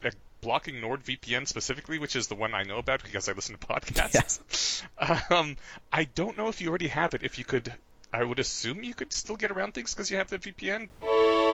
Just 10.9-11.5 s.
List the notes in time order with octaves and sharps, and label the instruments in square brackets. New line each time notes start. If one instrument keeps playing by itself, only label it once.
[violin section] E4 A4 C#5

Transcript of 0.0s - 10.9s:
uh, blocking NordVPN specifically, which is the one I know about because I listen to podcasts. um, I don't know if you already have it. If you could, I would assume you could still get around things because you have the VPN,